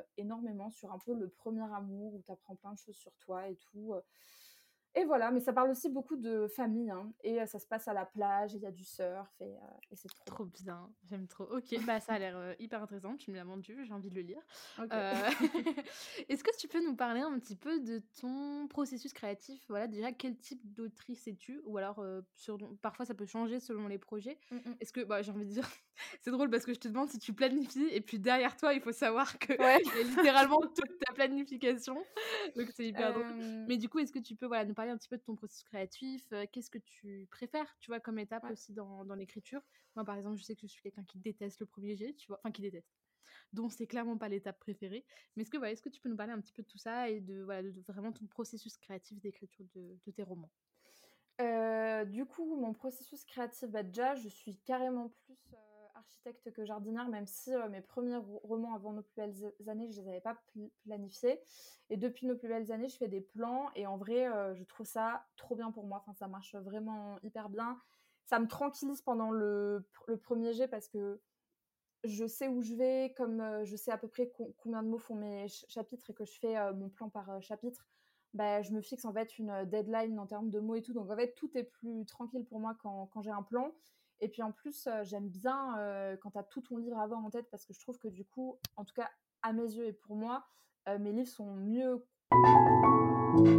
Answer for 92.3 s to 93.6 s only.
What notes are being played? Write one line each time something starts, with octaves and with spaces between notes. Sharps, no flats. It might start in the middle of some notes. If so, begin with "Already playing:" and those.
B2 B5
A5
G#5
A5
C#6
A2 E3